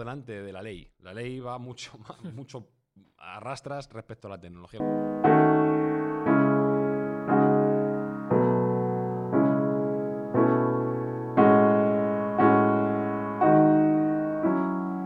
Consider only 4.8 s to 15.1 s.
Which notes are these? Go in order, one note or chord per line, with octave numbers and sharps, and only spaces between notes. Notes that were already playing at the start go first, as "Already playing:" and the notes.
Already playing: D#3 G#3 B3
D#3 A3 C#4 F#4
C#3 G#3 C#4 E4
C#3 G#3 D#4 F#4
B2 F#3 A3
C#3 G#3 C#4 E4
B2 A3 C#4 E4
A2 G#3 C#4 F#4
A2 G#3 C#4 F#4
D#3 G#3 D#4 F#4
F#3 C#4 E4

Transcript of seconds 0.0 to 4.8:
delante de la ley. La ley va mucho más, mucho arrastras respecto a la tecnología.